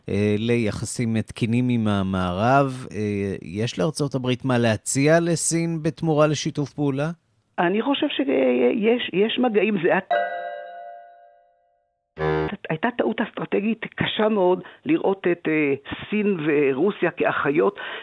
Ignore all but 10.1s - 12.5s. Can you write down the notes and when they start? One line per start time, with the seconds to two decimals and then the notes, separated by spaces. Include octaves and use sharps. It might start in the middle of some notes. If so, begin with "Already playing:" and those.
10.11 C5 D5 F5
12.19 D#2